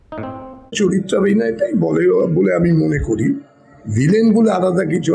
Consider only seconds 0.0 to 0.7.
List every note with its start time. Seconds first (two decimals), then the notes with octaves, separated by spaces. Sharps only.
0.12 D#4
0.18 A2
0.23 C4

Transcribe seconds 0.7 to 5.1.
চরিত্র অভিনয়টাই বলে বলে, আমি মনে করি ভিলেন বলে আলাদা কিছু